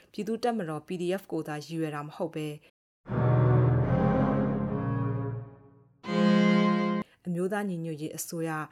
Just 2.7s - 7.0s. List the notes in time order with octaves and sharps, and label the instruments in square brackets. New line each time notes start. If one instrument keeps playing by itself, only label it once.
[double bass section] E2 G2 B2 D3 D#3 F#3
F1 G2 C#3 F3 G#3 C4
A#1 C#3
[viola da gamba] F3 G#3 C5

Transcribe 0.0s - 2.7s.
ပြည်သူတပ်မတော် PDF ကိုသာရည်ရွယ်တာမဟုတ်ပဲ